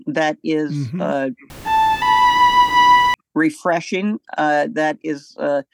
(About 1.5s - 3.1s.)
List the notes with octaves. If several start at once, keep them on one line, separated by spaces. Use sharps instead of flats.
A5
B5
B5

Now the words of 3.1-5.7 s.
refreshing. Uh, that is